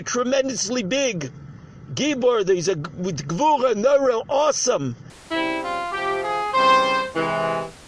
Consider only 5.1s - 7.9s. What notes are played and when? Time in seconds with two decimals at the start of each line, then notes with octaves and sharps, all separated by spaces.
5.31 C#3 G3 C4 E4
5.62 F4
5.92 C3 F3 C4 G4
6.23 G#4
6.53 C#3 E3 G3 C4 C5
7.15 C3 E3 G#3